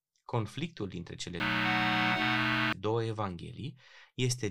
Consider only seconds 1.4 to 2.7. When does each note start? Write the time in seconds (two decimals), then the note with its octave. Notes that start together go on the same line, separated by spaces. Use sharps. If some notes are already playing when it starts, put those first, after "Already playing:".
Already playing: B2 F#3 A3 D#4
1.64 F#5
2.14 B2 A3 D#4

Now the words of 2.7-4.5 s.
două evanghelii este